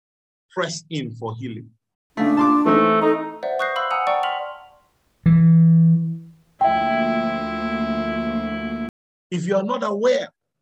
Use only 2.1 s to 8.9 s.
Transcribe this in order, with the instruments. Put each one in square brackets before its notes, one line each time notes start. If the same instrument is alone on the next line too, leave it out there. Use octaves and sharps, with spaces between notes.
[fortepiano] C#3 A3 [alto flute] D4
[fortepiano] A5 C6 D6
[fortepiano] E3 C4 D#4 [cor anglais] A3
[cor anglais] D#4 [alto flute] A4
[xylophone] B4 C5 D5 E5 F#5
C#6 D#6 F#6 G6 A#6 C7
F5 B5 C6 E6 F#7
F#5 G#5 A#5 D#6 E6 C#7
D5 F#5 G5 A5 C#6
C6 F6 B6 F7 F#7
[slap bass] E3
[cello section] D2 F3 A#3 [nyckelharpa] E4 [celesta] E5 G5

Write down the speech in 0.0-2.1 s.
press in for healing?